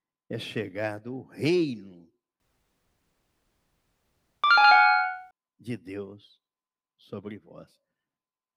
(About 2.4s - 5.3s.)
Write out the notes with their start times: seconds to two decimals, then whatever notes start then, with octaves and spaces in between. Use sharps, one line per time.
4.44 D6
4.51 F6
4.57 G#5
4.64 F6
4.71 F#5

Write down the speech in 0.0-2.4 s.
é chegado o reino